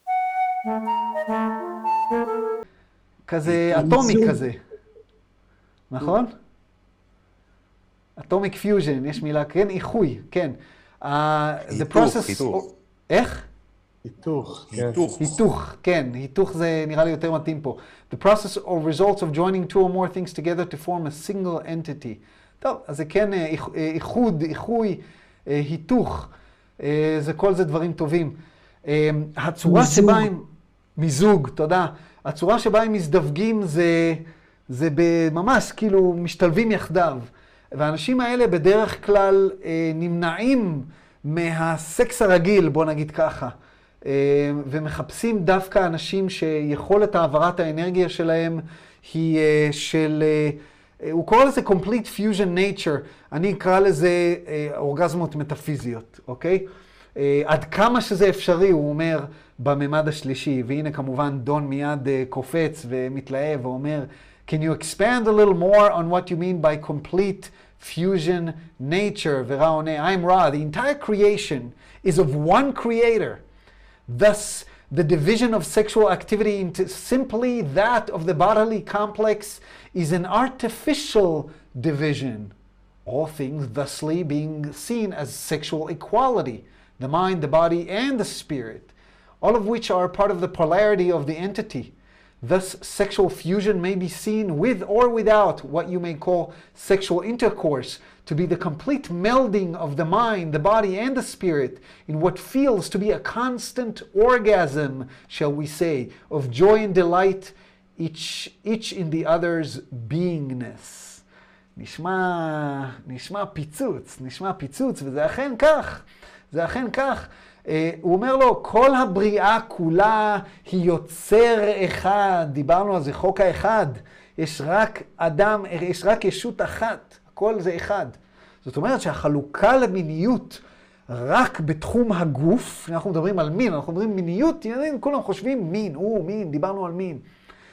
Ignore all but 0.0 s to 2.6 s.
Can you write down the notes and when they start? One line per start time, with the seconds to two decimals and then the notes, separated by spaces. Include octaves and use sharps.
0.07 F#5
0.64 A3
0.86 A#5
1.14 D#5
1.27 A3
1.59 F4
1.83 A5
2.10 A#3
2.26 A4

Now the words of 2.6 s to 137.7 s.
כזה אטומי כזה. נכון? atomic fusion, יש מילה, כן, איחוי, כן. היתוך, היתוך. איך? היתוך. היתוך, כן, היתוך זה נראה לי יותר מתאים פה. The process or results of joining two or more things together to form a single entity. טוב, אז זה כן אה, אה, איחוד, איחוי, היתוך. אה, זה כל זה דברים טובים. הצורה מיזוג. שבה הם... מיזוג, תודה. הצורה שבה הם מזדווגים זה, זה ממש כאילו משתלבים יחדיו. והאנשים האלה בדרך כלל נמנעים מהסקס הרגיל, בוא נגיד ככה, ומחפשים דווקא אנשים שיכולת העברת האנרגיה שלהם היא של... הוא קורא לזה complete fusion nature, אני אקרא לזה אה, אורגזמות מטאפיזיות, אוקיי? אה, עד כמה שזה אפשרי, הוא אומר, בממד השלישי, והנה כמובן דון מיד אה, קופץ ומתלהב ואומר, Can you expand a little more on what you mean by complete fusion nature? ורע עונה, I'm Ra, the entire creation is of one creator. Thus, the division of sexual activity into simply that of the bodily complex is an artificial division, all things thusly being seen as sexual equality, the mind, the body, and the spirit, all of which are part of the polarity of the entity. Thus, sexual fusion may be seen with or without what you may call sexual intercourse to be the complete melding of the mind, the body, and the spirit in what feels to be a constant orgasm, shall we say, of joy and delight each, each in the other's beingness. נשמע, נשמע פיצוץ, נשמע פיצוץ, וזה אכן כך, זה אכן כך. Uh, הוא אומר לו, כל הבריאה כולה היא יוצר אחד, דיברנו על זה, חוק האחד. יש רק אדם, יש רק ישות אחת, הכל זה אחד. זאת אומרת שהחלוקה למיניות רק בתחום הגוף, אנחנו מדברים על מין, אנחנו מדברים מיניות, כולם חושבים מין, הוא מין, דיברנו על מין.